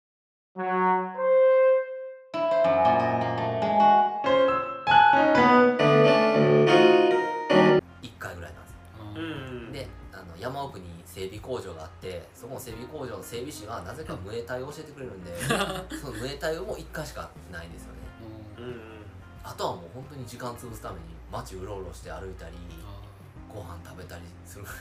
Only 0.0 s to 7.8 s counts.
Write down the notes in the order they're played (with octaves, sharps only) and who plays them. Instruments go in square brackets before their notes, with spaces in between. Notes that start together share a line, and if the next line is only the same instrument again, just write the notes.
[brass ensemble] F#3
C5
[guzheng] E4
C5
F#2
A#2
D#5
A#3
A3
G#3
F#4
[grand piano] C#4 C5
E6
G#5 A5 F#6
C#4 D#4
B3 B4
[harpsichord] D3 A3 B3 D4
A3 C#4 D4 A5
D2 A2
D#4 F4 F#4 C5 F5 C#6
A#4
D#2 D#3 F#3 G3 C#4 D4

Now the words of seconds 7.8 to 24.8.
1回ぐらいなんですよ。あうん。であの山奥に整備工場があってそこの整備工場の整備士がなぜかムエタイを教えてくれるんで そのムエタイも1回しかないんですよね。うん。あとはもう本当に時間潰すために街うろうろして歩いたりあご飯食べたりする